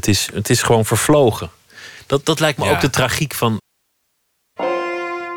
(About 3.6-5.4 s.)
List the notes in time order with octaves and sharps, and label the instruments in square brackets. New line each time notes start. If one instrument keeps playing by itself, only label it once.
[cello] F4 [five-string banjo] C5 F#5 A#5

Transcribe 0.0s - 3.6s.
Het is, het is gewoon vervlogen. Dat, dat lijkt me ook de tragiek van,